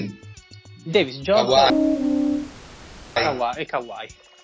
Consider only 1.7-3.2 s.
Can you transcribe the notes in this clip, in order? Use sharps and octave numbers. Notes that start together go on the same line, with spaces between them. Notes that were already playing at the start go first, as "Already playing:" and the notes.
Already playing: C#4 D#4
C4 D4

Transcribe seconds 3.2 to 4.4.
e Kawhi. E Kawhi.